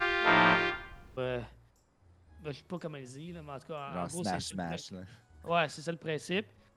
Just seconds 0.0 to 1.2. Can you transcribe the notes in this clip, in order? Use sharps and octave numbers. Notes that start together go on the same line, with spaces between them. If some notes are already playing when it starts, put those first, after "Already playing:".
Already playing: F4 G4
A2 F3 A#3 D#4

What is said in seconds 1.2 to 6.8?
euh, ben, je sais pas comment il dit, là, mais en tout cas, en gros, Smash c'est- Smash, là. Ouais, c'est ça le principe.